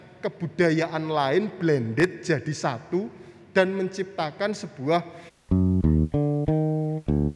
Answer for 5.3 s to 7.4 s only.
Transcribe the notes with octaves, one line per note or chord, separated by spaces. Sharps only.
F#2
D#2
D3
D#3
D2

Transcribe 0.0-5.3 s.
kebudayaan lain blended jadi satu dan menciptakan sebuah